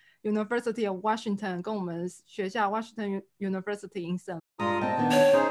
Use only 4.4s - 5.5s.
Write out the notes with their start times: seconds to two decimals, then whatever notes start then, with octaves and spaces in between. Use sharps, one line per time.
4.59 G2 G#3 F4 A#5 D#6
4.81 C4 D#5 G5 A5
4.97 D#3 B3 D4
5.12 C#5
5.33 C#4 D#4 G#4 C5